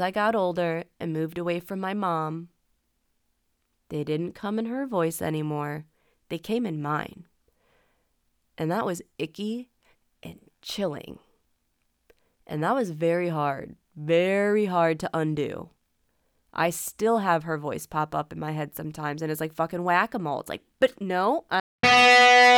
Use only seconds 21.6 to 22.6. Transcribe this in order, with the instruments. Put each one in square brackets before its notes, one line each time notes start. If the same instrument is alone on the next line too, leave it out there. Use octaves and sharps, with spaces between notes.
[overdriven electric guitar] B3